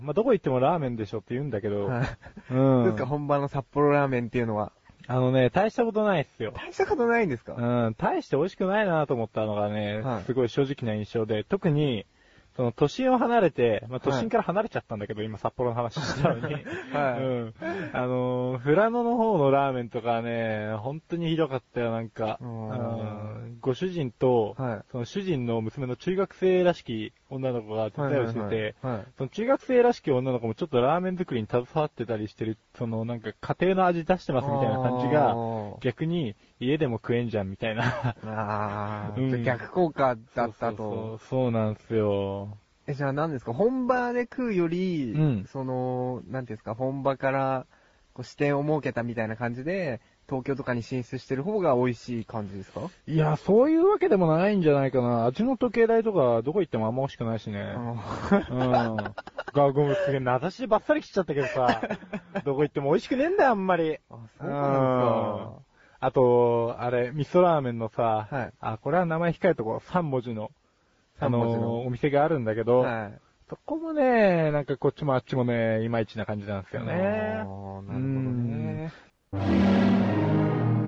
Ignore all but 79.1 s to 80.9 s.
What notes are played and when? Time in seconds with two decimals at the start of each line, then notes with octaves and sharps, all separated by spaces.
79.33 G2 B2 G3 A#3 C#4 E4
79.49 E2
79.64 G2
79.80 G#2
79.96 D#3 G#3 D#4
80.48 B2
80.58 A#2